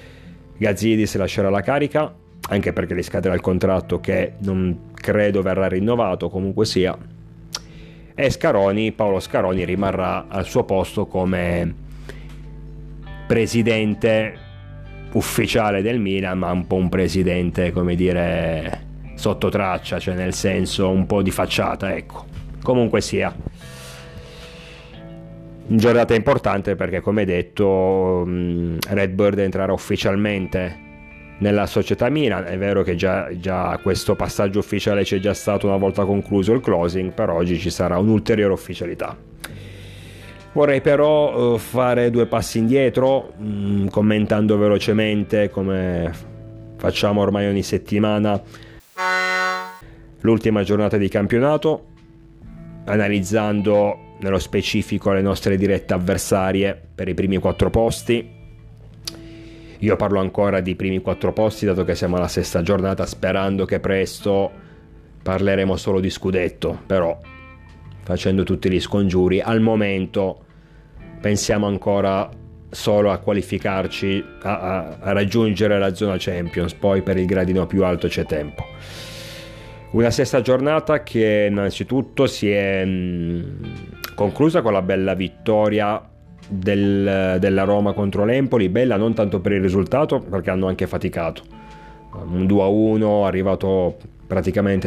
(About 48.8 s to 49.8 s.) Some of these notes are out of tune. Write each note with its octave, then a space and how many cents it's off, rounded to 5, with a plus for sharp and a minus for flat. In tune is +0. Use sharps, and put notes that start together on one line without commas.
F#3 +0 A#4 -35